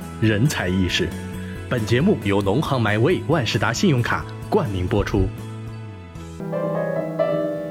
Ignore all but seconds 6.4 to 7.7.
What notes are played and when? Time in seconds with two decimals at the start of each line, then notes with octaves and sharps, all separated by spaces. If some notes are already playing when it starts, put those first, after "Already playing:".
Already playing: E3 G3
6.52 C5 D5
6.63 E3
6.75 C#5 D#5
6.96 D#3 E5
7.19 D5 E5
7.29 D#3